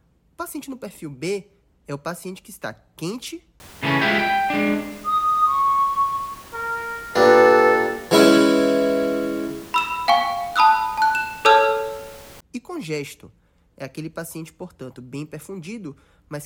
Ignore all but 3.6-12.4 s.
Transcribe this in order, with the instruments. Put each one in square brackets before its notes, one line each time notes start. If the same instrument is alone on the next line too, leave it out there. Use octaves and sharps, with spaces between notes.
[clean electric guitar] C#3 E3 G3 A3 C#4
G#3 E4 F4 G4 E5 G5
G5
G#3 D4
[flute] D#6
C#6
[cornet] A#4
[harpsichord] A#2 G3 D4 [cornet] A4 [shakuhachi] B4
[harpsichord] E3 G#3 C#4 E4 B4
[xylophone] B5 E6 E7
F5 G5 G#5 C#6
A5 B5 D#6 E6 F#6
A5 F#6
E7
A4 C#5 A5 E6 F6 G#6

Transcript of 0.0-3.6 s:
O paciente no perfil B é o paciente que está quente